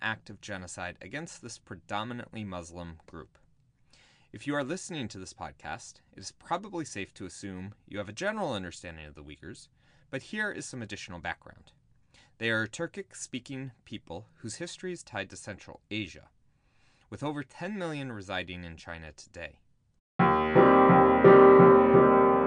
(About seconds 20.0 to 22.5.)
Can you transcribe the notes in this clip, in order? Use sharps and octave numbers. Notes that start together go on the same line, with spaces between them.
D#2
D#3 G3 C4 G4
D#2
D#3 G3 C4 G4
D#2
D#3 G3 C4 G4